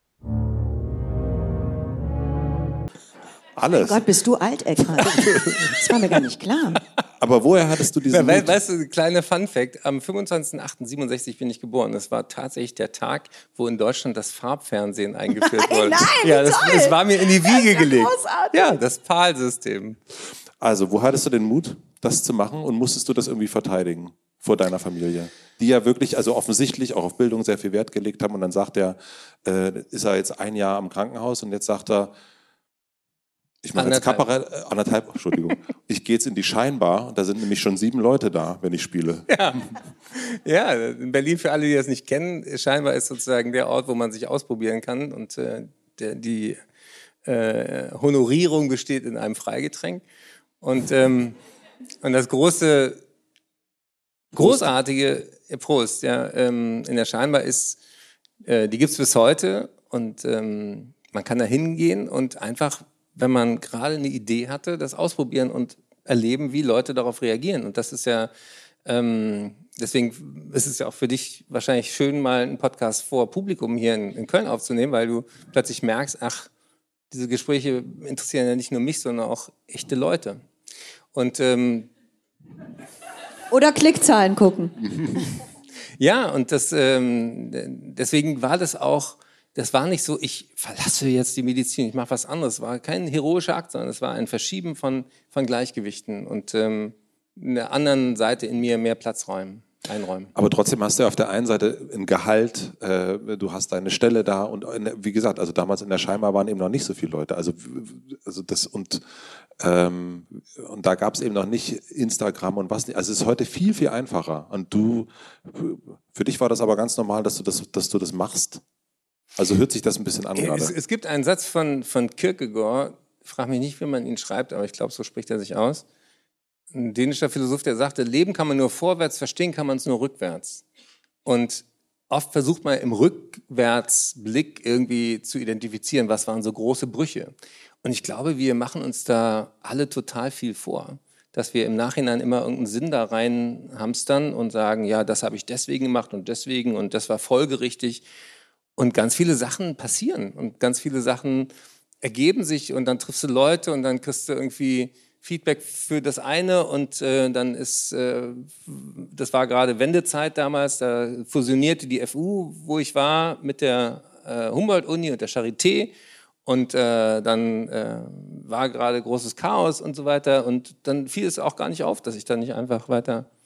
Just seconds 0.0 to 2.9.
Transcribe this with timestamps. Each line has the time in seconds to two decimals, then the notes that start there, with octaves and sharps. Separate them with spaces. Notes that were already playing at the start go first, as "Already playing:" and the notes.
0.23 A1 D2 A2
0.69 B1 E2 G#2 C3 D#3 A#3
1.99 D2 A#2 D3 E3 C#4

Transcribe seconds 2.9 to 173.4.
alles. Oh Gott, bist du alt, Eckhard. Das war mir gar nicht klar. Aber woher hattest du diesen We Weißt du, kleiner Fun-Fact, am 25.08.67 bin ich geboren. Das war tatsächlich der Tag, wo in Deutschland das Farbfernsehen eingeführt nein, wurde. Nein, ja, das, das, war mir in die Wiege gelegt. Großartig. Ja, das PAL-System. Also, wo hattest du den Mut, das zu machen und musstest du das irgendwie verteidigen vor deiner Familie? Die ja wirklich, also offensichtlich auch auf Bildung sehr viel Wert gelegt haben und dann sagt er, äh, ist er jetzt ein Jahr am Krankenhaus und jetzt sagt er, ich mache jetzt Kabarett, äh, anderthalb, Entschuldigung. ich gehe jetzt in die Scheinbar da sind nämlich schon sieben Leute da, wenn ich spiele. Ja. ja, in Berlin, für alle, die das nicht kennen, Scheinbar ist sozusagen der Ort, wo man sich ausprobieren kann und äh, der, die äh, Honorierung besteht in einem Freigetränk. Und, ähm, und das große, großartige, Prost, ja, ähm, in der Scheinbar ist, äh, die gibt's bis heute und ähm, man kann da hingehen und einfach wenn man gerade eine Idee hatte, das ausprobieren und erleben, wie Leute darauf reagieren. Und das ist ja, ähm, deswegen ist es ja auch für dich wahrscheinlich schön, mal einen Podcast vor Publikum hier in, in Köln aufzunehmen, weil du plötzlich merkst, ach, diese Gespräche interessieren ja nicht nur mich, sondern auch echte Leute. Und ähm, oder Klickzahlen gucken. ja, und das ähm, deswegen war das auch das war nicht so, ich verlasse jetzt die Medizin, ich mache was anderes. Es war kein heroischer Akt, sondern es war ein Verschieben von, von Gleichgewichten und ähm, einer anderen Seite in mir mehr Platz räumen. Einräumen. Aber trotzdem hast du auf der einen Seite ein Gehalt, äh, du hast deine Stelle da und wie gesagt, also damals in der Scheinbar waren eben noch nicht so viele Leute. Also, also das und ähm, und da gab es eben noch nicht Instagram und was nicht. Also es ist heute viel viel einfacher. Und du, für dich war das aber ganz normal, dass du das, dass du das machst. Also hört sich das ein bisschen an gerade. Es, es, gibt einen Satz von, von Kierkegaard, frage mich nicht, wie man ihn schreibt, aber ich glaube, so spricht er sich aus. Ein dänischer Philosoph, der sagte, Leben kann man nur vorwärts, verstehen kann man es nur rückwärts. Und oft versucht man im Rückwärtsblick irgendwie zu identifizieren, was waren so große Brüche. Und ich glaube, wir machen uns da alle total viel vor, dass wir im Nachhinein immer irgendeinen Sinn da rein hamstern und sagen, ja, das habe ich deswegen gemacht und deswegen und das war folgerichtig. Und ganz viele Sachen passieren und ganz viele Sachen ergeben sich und dann triffst du Leute und dann kriegst du irgendwie Feedback für das eine und äh, dann ist, äh, das war gerade Wendezeit damals, da fusionierte die FU, wo ich war, mit der äh, Humboldt-Uni und der Charité und äh, dann äh, war gerade großes Chaos und so weiter. Und dann fiel es auch gar nicht auf, dass ich da nicht einfach weiter